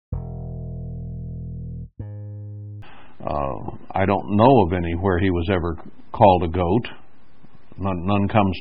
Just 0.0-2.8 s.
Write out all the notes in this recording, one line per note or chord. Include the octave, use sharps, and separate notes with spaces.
E1
G#2